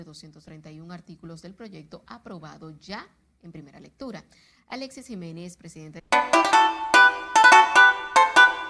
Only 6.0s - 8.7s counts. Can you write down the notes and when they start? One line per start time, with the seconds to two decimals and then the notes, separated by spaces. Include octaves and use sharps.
6.12 B3 D4
6.33 E4 G4
6.45 G4
6.53 F#4 A4
6.94 G4 B4
7.35 A4
7.44 B4
7.52 F#4 A4
7.75 G4 B4
8.16 A4 C5
8.36 G4 B4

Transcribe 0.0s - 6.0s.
de 231 artículos del proyecto aprobado ya en primera lectura. Alexis Jiménez, presidente